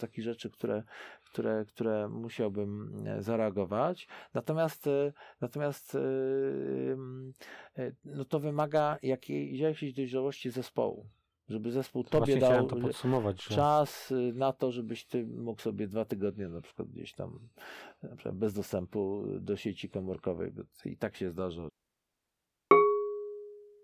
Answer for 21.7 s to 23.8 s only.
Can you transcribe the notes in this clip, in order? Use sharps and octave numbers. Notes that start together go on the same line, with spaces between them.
G#4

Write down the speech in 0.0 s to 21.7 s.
takich rzeczy, które, które, które musiałbym e, zareagować. Natomiast, e, natomiast e, no to wymaga jakiej, jakiejś dojrzałości zespołu. Żeby zespół tobie Właśnie dał to podsumować, że czas y, na to, żebyś ty mógł sobie dwa tygodnie na przykład gdzieś tam przykład bez dostępu do sieci komórkowej, bo i tak się zdarza,